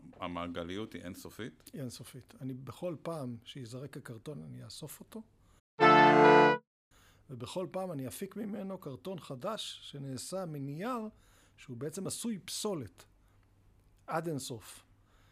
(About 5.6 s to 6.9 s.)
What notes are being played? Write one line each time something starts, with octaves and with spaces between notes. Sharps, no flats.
D3 F3 A3 A4
B4